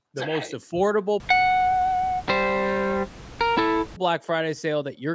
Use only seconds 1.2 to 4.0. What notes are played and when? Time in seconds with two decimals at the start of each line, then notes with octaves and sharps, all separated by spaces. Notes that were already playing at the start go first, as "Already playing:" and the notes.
1.30 F#5
2.29 G3 C5
3.41 A#4
3.57 E4 A4